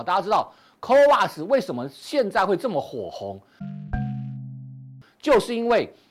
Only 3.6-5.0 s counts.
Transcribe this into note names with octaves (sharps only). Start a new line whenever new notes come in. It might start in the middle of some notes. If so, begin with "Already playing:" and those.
Already playing: D3 G3
C3 G#3